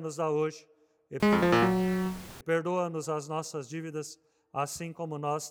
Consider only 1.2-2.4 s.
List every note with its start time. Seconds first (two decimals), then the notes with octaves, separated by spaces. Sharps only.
1.22 G#3
1.32 F2
1.42 F3
1.52 A#2
1.62 F#3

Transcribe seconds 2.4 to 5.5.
perdoa-nos as nossas dívidas, assim como nós